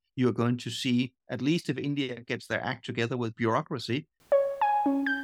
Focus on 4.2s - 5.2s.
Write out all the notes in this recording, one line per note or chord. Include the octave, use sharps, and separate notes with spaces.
C#5
G#5
C#4
G6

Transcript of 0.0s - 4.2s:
you are going to see, at least if India gets their act together with bureaucracy,